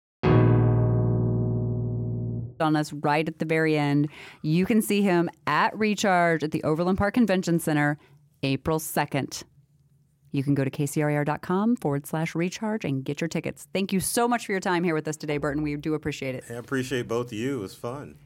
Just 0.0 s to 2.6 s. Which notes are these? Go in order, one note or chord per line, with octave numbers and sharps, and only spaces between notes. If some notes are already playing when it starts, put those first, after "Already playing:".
A#1 D#2 G#2 B2